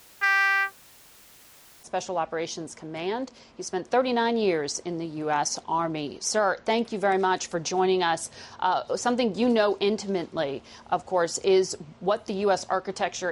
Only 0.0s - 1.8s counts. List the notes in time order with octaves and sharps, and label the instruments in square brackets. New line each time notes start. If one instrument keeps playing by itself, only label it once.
[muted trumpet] G4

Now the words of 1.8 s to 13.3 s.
Special Operations Command. He spent 39 years in the U.S. Army. Sir, thank you very much for joining us. Uh, something you know intimately, of course, is what the U.S. architecture